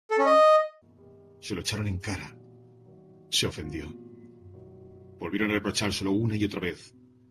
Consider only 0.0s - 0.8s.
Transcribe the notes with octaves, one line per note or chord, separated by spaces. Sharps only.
A4
C#4
D#5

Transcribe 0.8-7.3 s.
Se lo echaron en cara se ofendió. Volvieron a reprochárselo una y otra vez.